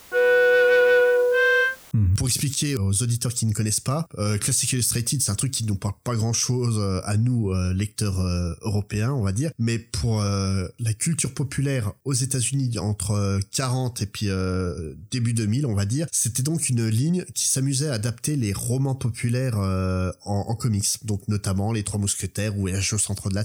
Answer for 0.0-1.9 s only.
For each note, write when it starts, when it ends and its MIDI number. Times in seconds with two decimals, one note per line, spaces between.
0.13 1.27 66
0.13 1.60 71
1.33 1.68 72